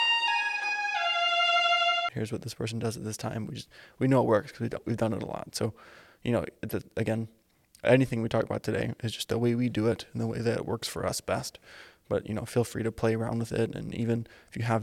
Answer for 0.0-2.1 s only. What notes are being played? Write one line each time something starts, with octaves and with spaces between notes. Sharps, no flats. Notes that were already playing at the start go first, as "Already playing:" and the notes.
Already playing: A#5
G#5
G#5
F5